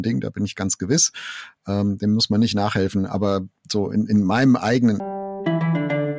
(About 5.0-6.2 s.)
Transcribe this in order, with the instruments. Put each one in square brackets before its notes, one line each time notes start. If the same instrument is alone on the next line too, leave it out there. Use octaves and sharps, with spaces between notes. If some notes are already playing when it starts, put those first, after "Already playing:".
Already playing: [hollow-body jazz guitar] G3 G4
E3 E4
E3 E4
D3 D4
D3 D4